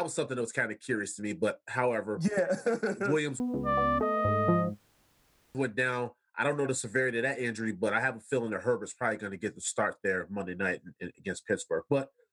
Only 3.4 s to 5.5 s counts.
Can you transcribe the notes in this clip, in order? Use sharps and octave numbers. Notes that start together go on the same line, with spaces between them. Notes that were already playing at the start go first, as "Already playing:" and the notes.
Already playing: B3
C#2
D5
B3
A3 D#5
G#2
F3